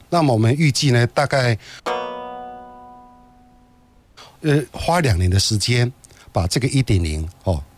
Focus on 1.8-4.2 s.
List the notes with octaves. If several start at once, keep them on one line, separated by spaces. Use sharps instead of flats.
B2 F#3 A#3 B3